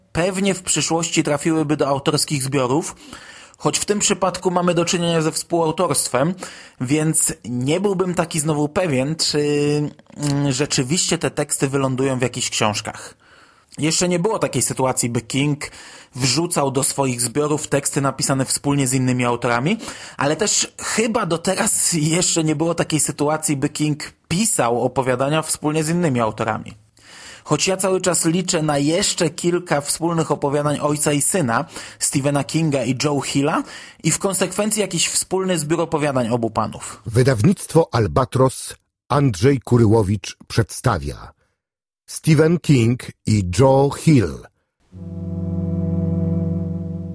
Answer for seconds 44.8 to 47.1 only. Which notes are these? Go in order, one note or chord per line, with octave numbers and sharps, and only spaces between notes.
F#2 E3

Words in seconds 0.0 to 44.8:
pewnie w przyszłości trafiłyby do autorskich zbiorów, choć w tym przypadku mamy do czynienia ze współautorstwem, więc nie byłbym taki znowu pewien, czy mm, rzeczywiście te teksty wylądują w jakichś książkach. Jeszcze nie było takiej sytuacji, by King wrzucał do swoich zbiorów teksty napisane wspólnie z innymi autorami, ale też chyba do teraz jeszcze nie było takiej sytuacji, by King pisał opowiadania wspólnie z innymi autorami. Choć ja cały czas liczę na jeszcze kilka wspólnych opowiadań ojca i syna, Stephena Kinga i Joe Hilla i w konsekwencji jakiś wspólny zbiór opowiadań obu panów. Wydawnictwo Albatros Andrzej Kuryłowicz przedstawia Stephen King i Joe Hill